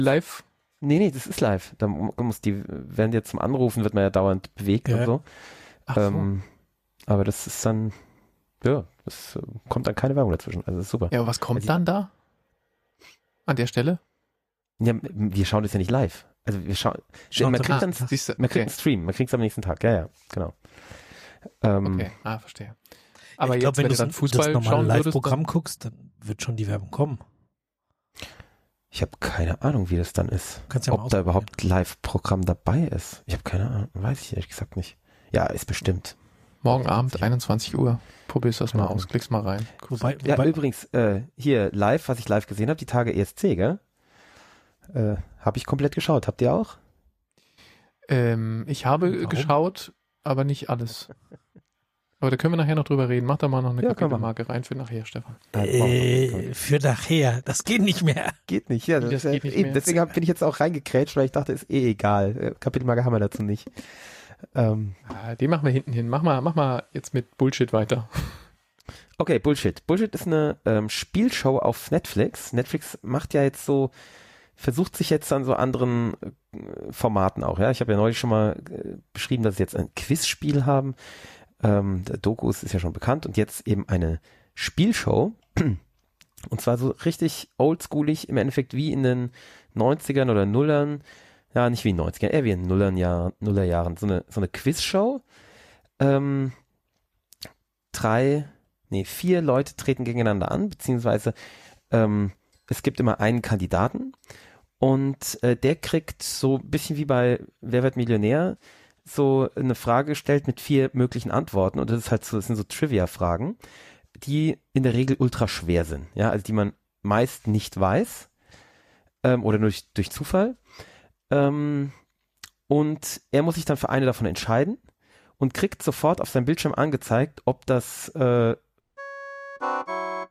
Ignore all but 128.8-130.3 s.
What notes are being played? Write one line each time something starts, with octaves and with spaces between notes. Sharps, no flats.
C#5
C4 D4 F#4 B4
F#3 E4 C#6